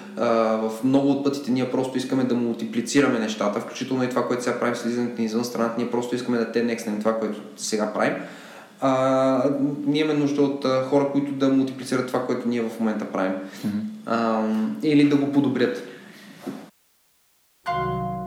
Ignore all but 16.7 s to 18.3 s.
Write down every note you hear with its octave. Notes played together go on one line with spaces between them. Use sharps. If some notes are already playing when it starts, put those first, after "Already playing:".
C2 D#3 F#3 F5 C6 F#6